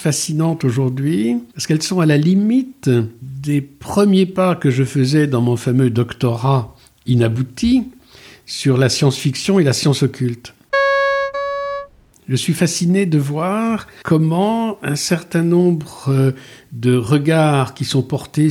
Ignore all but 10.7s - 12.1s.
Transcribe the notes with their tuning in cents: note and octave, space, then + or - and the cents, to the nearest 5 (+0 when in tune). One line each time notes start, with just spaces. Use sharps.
C#5 -5
C#5 +25